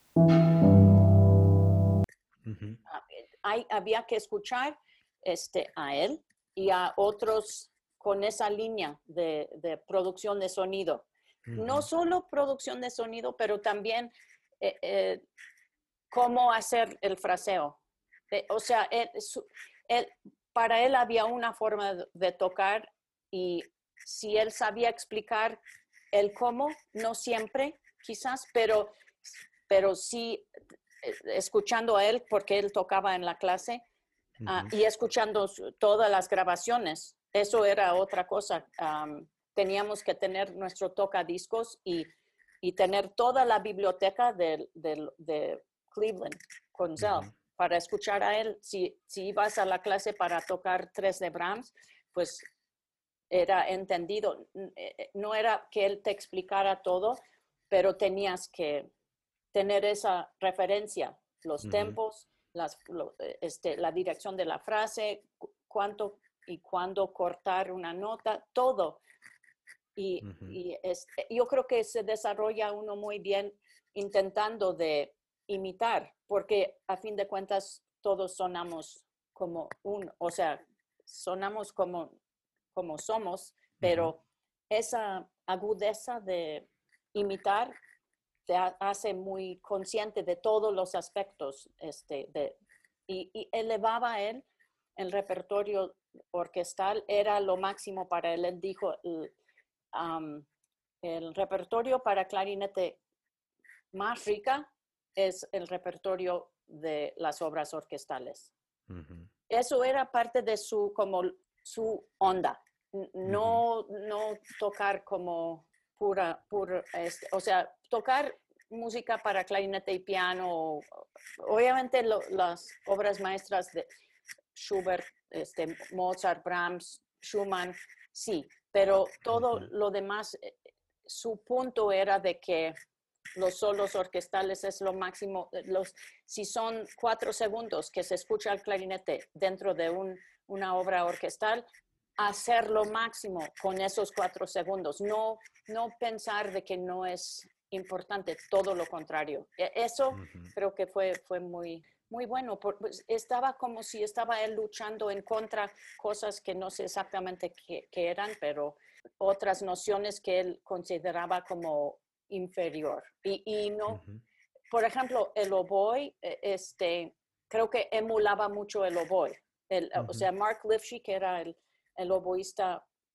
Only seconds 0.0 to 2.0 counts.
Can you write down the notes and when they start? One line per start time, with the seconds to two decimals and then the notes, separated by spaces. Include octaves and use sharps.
0.16 E3
0.62 G2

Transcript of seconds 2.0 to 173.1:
ujú, Hay- había que escuchar este, a él y a otros con esa línea de, producción de sonido. No solo producción de sonido, pero también eh, eh, cómo hacer el fraseo. o sea, para él había una forma de tocar y si él sabía explicar el cómo, no siempre, quizás, pero, pero sí eh, escuchando a él, porque él tocaba en la clase, ah, y escuchando todas las grabaciones. Eso era otra cosa. teníamos que tener nuestro tocadiscos y, y tener toda la biblioteca de, de, Cleveland con Zell para escuchar a él. Si, si ibas a la clase para tocar tres de Brahms, pues era entendido. Eh, eh, no era que él te explicara todo, pero tenías que tener esa referencia, los tempos, las, este, la dirección de la frase, cuánto y cuándo cortar una nota, todo. Y, este, yo creo que se desarrolla uno muy bien intentando de imitar, porque a fin de cuentas todos sonamos como un, o sea, sonamos como, como somos, pero esa agudeza de imitar te hace muy consciente de todos los aspectos este, de, y, elevaba a él el repertorio orquestal, era lo máximo para él. Él dijo, el, el repertorio para clarinete más rica es el repertorio de las obras orquestales. Eso era parte de su, como, su onda. No, no tocar como pura, pura este, o sea, tocar música para clarinete y piano, obviamente las obras maestras de Schubert, este, Mozart, Brahms, Schumann, sí, pero todo lo demás, eh, su punto era de que los solos orquestales es lo máximo, los, si son cuatro segundos que se escucha el clarinete dentro de un, una obra orquestal, hacer lo máximo con esos cuatro segundos, no, no pensar de que no es importante, todo lo contrario. E, eso creo que fue, fue muy, muy bueno. Pues, estaba como si estaba él luchando en contra cosas que no sé exactamente qué, eran, pero otras nociones que él consideraba como inferior. Y, no, por ejemplo, el oboe, e, este, creo que emulaba mucho el oboe. O sea, Mark Lifshey, que era el, el oboísta